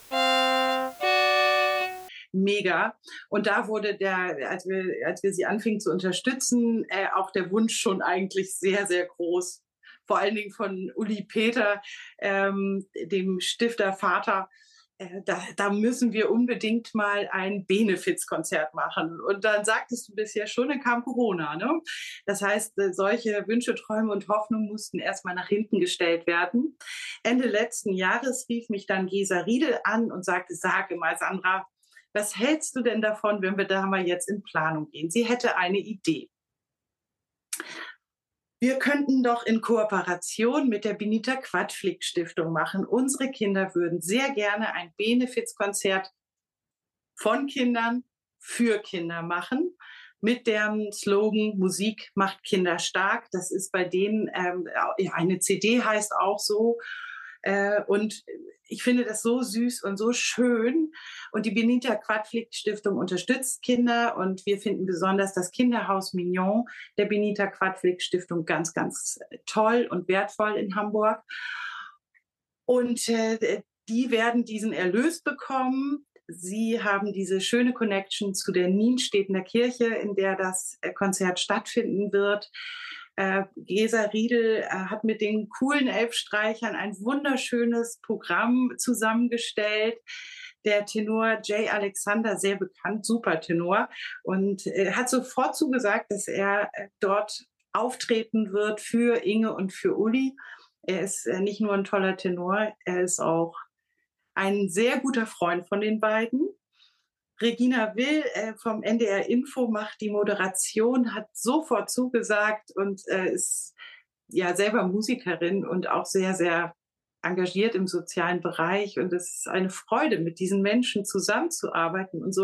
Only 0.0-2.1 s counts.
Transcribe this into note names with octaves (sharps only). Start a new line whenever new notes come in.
C4 F5
F#4 D5